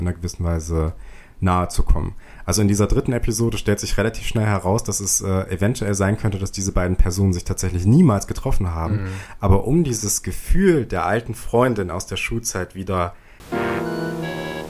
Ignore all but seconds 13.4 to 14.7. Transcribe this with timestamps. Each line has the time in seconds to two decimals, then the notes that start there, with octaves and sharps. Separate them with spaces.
13.52 E2 G#2 C3 E3 G3 A#3 F4
13.85 G#3 F#6
14.21 D#2 E4 C#5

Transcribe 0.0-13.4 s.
einer gewissen Weise nahe zu kommen. Also in dieser dritten Episode stellt sich relativ schnell heraus, dass es äh, eventuell sein könnte, dass diese beiden Personen sich tatsächlich niemals getroffen haben. Mhm. Aber um dieses Gefühl der alten Freundin aus der Schulzeit wieder